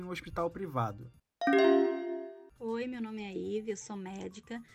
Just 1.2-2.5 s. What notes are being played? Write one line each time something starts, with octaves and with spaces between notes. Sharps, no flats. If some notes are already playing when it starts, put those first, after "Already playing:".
F5
C#4
G4
E5
F4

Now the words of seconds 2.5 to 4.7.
Oi, meu nome é Ive, eu sou médica